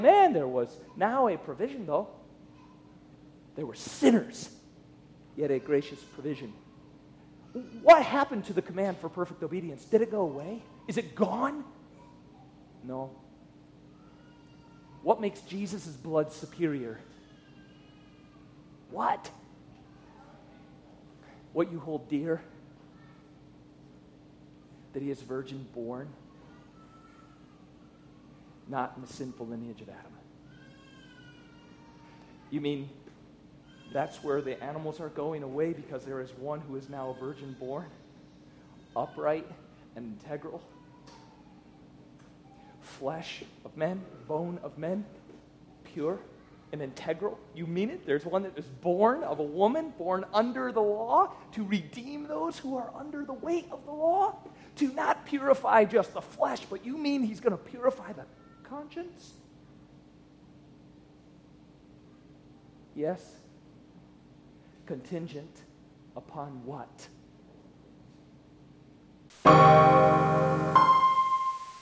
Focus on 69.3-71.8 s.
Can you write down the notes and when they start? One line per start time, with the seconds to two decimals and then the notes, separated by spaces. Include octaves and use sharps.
69.45 F1 D#3 C5 D#5 G5 C#6
70.75 C6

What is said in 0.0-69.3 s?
man, there was now a provision, though. There were sinners, yet a gracious provision. What happened to the command for perfect obedience? Did it go away? Is it gone? No. What makes Jesus' blood superior? What? What you hold dear? That he is virgin born? not in the sinful lineage of Adam. You mean that's where the animals are going away because there is one who is now a virgin born, upright and integral, flesh of men, bone of men, pure and integral? You mean it? There's one that is born of a woman, born under the law, to redeem those who are under the weight of the law? To not purify just the flesh, but you mean he's going to purify the conscience? Yes. Contingent upon what?